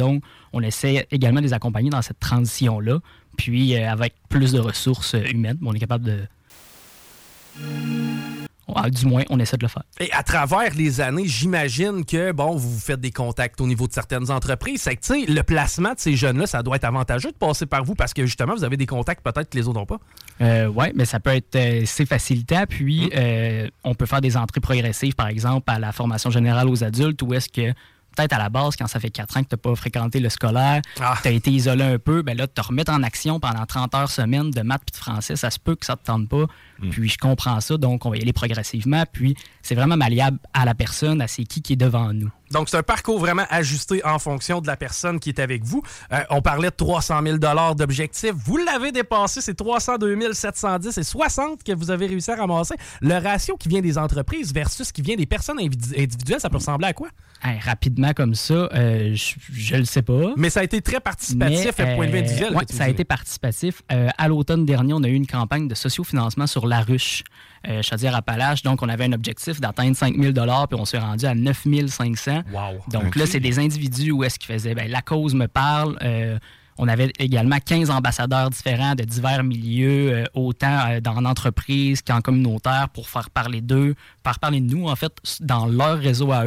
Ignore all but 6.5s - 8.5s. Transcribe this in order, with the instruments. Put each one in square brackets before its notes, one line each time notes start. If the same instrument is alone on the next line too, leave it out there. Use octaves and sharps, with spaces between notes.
[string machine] D3 A#3 G#5 F6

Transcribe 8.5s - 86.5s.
ah, du moins, on essaie de le faire. Et à travers les années, j'imagine que, bon, vous faites des contacts au niveau de certaines entreprises. C'est que, tu sais, le placement de ces jeunes-là, ça doit être avantageux de passer par vous parce que, justement, vous avez des contacts peut-être que les autres n'ont pas. Euh, oui, mais ça peut être assez euh, facilitant. Puis, hum. euh, on peut faire des entrées progressives, par exemple, à la formation générale aux adultes, où est-ce que peut-être à la base, quand ça fait quatre ans que tu n'as pas fréquenté le scolaire, ah. tu as été isolé un peu, ben là, te remettre en action pendant 30 heures semaine de maths et de français, ça se peut que ça ne te tente pas. Hmm. Puis je comprends ça, donc on va y aller progressivement. Puis c'est vraiment malléable à la personne, à c'est qui qui est devant nous. Donc, c'est un parcours vraiment ajusté en fonction de la personne qui est avec vous. Euh, on parlait de 300 000 d'objectifs. Vous l'avez dépassé, c'est 302 710 et 60 que vous avez réussi à ramasser. Le ratio qui vient des entreprises versus qui vient des personnes individuelles, ça peut ressembler à quoi? rapidement comme ça, euh, je ne le sais pas. Mais ça a été très participatif à point de vue euh, individuel. Oui, ça a été participatif. à l'automne dernier, on a eu une campagne de sociofinancement sur la ruche, Chaudière-Appalaches. Donc, on avait un objectif d'atteindre 5 000 puis on s'est rendu à 9 500. Donc là, c'est des individus où est-ce qu'ils faisaient, ben, la cause me parle. Euh, on avait également 15 ambassadeurs différents de divers milieux, euh, autant euh, dans l'entreprise qu'en communautaire, pour faire parler d'eux, faire parler de nous, en fait, dans leur réseau à